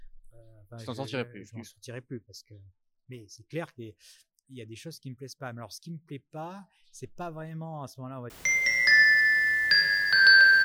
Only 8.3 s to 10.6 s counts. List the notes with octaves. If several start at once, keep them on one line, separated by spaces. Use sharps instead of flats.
C7
B6
A6
G#6
G6
G6
G6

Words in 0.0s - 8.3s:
euh, t'en je- sortirais je- plus. Je m'en sortirais plus parce que. Mais c'est clair qu'il y a des choses qui me plaisent pas. Mais alors, ce qui me plaît pas, c'est pas vraiment à ce moment-là, on va